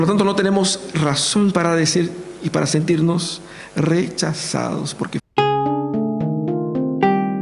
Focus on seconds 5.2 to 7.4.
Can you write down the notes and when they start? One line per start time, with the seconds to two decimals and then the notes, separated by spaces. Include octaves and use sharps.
5.38 C#3 G#4
5.66 D4
5.94 A3
6.21 D#3
6.48 F4
6.75 C4
7.03 G3 G4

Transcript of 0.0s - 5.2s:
lo tanto, no tenemos razón para decir y para sentirnos rechazados porque